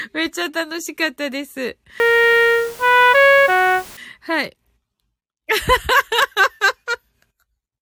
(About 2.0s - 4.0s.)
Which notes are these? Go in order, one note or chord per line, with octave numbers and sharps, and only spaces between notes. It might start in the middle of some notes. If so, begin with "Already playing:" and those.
Already playing: A#4
B4
C#5
F#4